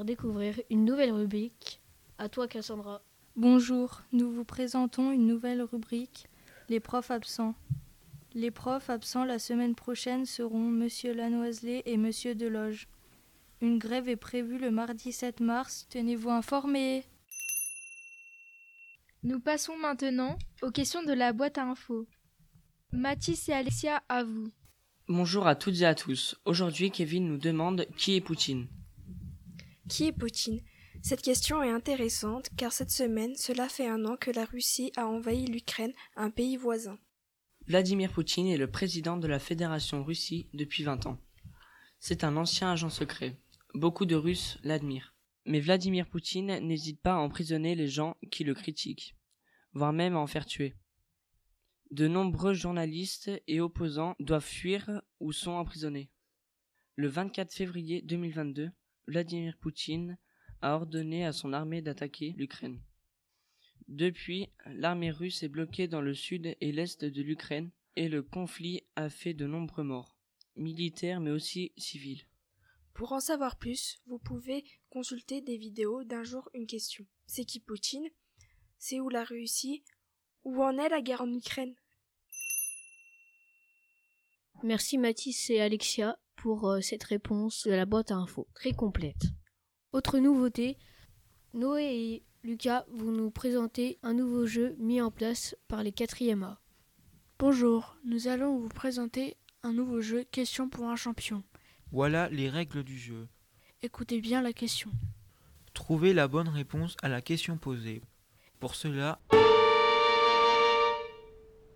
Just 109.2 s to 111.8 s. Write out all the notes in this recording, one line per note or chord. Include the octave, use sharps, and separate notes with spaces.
A4 A#4 D5